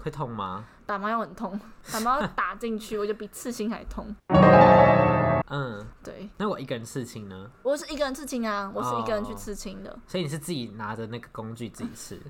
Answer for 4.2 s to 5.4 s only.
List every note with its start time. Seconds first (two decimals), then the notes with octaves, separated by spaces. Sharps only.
4.29 E1 D#2 D#3 F#3 C#5
4.42 C5 D#5
4.53 E5 G#5
4.61 A5
4.66 E5 G#5
4.78 C#5 E5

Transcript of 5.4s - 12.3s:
嗯，对，那我一个人刺青呢？我是一个人刺青啊，我是一个人去哦刺青的，所以你是自己拿着那个工具自己刺？